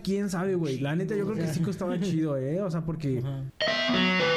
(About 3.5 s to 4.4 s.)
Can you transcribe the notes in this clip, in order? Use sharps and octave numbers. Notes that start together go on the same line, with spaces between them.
D#5
B3 E5
F#3
D#3 B4